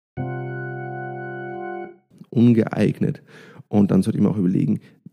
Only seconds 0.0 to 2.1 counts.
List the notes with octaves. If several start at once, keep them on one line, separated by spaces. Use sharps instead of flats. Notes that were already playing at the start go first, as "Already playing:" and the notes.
C3 G3 F4 F#5